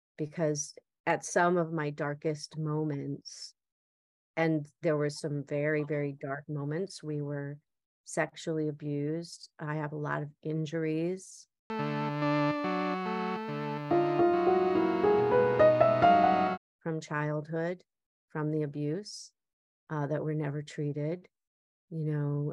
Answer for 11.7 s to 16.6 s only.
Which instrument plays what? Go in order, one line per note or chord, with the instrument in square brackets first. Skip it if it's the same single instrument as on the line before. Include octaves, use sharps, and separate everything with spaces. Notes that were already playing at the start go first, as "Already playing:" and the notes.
Already playing: [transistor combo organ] A3
D3
D4
F#3
A3
D3
[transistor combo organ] D#4 [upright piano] F4
[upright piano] F4
[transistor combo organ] F#3
[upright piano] F#4
[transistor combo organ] A#3 [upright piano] E4
[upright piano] G#4
[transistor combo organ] B2
[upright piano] B4
[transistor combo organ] D#4 [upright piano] D#5
[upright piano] E5
[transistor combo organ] F#3 [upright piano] F5
[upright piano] F#5